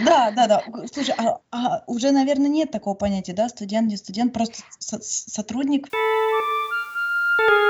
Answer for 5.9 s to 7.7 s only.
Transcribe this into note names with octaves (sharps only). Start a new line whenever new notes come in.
A4 B5
D6
F6
F6
A4
G#4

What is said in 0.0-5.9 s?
Да, да, да. Слушай, а, а уже, наверное, нет такого понятия, да, студент, не студент, просто со- сотрудник,